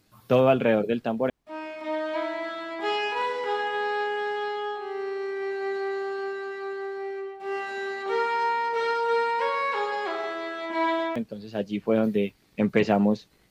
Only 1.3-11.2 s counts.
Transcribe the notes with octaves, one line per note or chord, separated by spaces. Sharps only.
D#4
D#4
E4
G#4
B4
G#4
G4
G4
A#4
A#4
A#4
C#5
G#4
E4
E4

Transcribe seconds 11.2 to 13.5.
Entonces allí fue donde empezamos